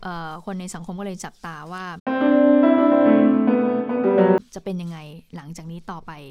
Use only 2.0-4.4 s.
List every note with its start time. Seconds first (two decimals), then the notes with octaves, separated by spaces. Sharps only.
2.07 C4
2.21 D4
2.63 E4
2.78 D4
2.92 C4
3.06 A3
3.47 B3
3.89 B3
4.04 G3
4.18 F#3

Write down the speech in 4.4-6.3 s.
จะเป็นยังไงหลังจากนี้ต่อไป